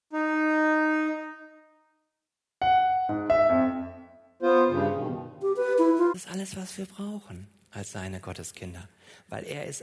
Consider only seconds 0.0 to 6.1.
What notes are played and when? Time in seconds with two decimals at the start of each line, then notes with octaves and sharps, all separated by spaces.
0.13 D#4
2.62 F#5
3.09 G#2
3.30 E5
3.49 F2
4.42 B3 F4 C5
4.69 G2 C#3
4.96 B2 D#3
5.42 G4
5.56 B4
5.78 E4
5.98 F4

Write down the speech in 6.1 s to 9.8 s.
ist alles, was wir brauchen als seine Gotteskinder, weil er ist